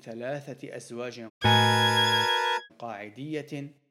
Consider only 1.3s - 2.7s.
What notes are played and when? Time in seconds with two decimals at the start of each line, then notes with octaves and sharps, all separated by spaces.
1.44 A2 F#4 A#4 B4 D#5 G#5 A5 G#6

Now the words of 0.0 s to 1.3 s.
ثلاثة أزواج